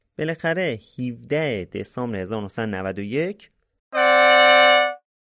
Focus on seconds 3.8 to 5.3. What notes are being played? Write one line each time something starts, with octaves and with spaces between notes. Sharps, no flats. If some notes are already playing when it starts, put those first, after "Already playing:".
C4 D5 F#5